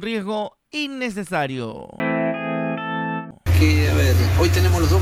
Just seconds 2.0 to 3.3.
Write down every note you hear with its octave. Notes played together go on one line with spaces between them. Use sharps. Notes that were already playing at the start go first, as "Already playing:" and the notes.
Already playing: E3 A3 C4 E4
G#4
A4